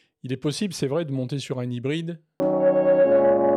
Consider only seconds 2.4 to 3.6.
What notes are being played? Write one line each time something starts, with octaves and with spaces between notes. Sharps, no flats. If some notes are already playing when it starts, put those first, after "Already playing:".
Already playing: D#3 F#3 C#4
C#5
A#2 G#3 C#4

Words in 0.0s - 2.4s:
il est possible, c'est vrai, de monter sur un hybride